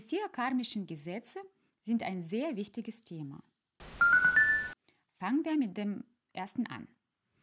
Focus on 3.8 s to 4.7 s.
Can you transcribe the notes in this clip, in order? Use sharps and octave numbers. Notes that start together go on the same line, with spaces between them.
F6
F#6
F#6
A6